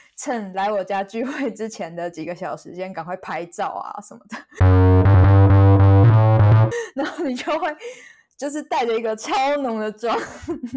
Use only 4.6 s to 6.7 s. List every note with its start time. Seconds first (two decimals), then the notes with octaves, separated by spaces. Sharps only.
4.61 F#2
5.05 G2
5.14 F#2
5.24 G2
5.50 G2
5.79 G2
6.04 A#2
6.10 A2
6.39 G#2
6.52 A2